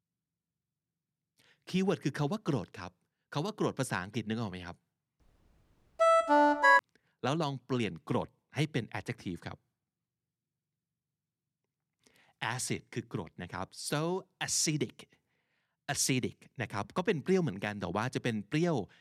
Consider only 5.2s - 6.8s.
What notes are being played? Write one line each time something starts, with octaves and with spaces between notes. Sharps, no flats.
E5
D4
C#5 B5